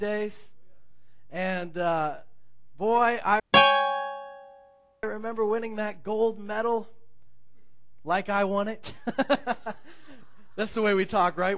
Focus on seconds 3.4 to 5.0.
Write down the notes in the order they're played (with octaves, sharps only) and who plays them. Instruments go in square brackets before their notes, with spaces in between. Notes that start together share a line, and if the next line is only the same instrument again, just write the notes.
[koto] C#5 G5 G#5